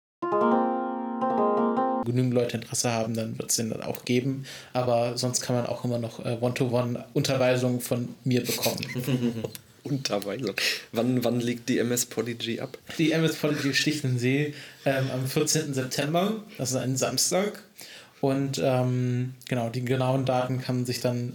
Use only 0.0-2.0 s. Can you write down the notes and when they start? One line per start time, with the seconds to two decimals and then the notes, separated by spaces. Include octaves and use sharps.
0.22 F4
0.32 G#3
0.41 A#3
0.51 C4
1.21 C4
1.30 A#3
1.37 G#3
1.57 A#3
1.77 C4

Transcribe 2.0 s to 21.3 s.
genügend Leute Interesse haben, dann wird es den dann auch geben. Aber sonst kann man auch immer noch äh, One-to-One-Unterweisungen von mir bekommen. Unterweisung. Wann, wann legt die MS Podigy ab? Die MS Podigy sticht in See ähm, am 14. September, das ist ein Samstag. Und ähm, genau, die genauen Daten kann man sich dann,